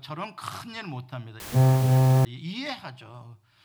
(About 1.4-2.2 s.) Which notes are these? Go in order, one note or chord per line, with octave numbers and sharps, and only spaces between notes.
C3
C3